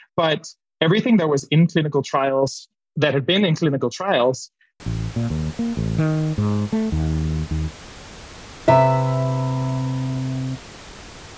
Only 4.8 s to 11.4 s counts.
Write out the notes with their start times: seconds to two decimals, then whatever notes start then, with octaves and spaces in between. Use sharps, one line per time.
4.86 A1
5.16 A#2
5.30 D#2
5.59 A#3
5.77 A1
5.98 D#3
6.38 G#2
6.72 A3
6.92 D#2
7.51 D#2
8.68 C3 B4 E5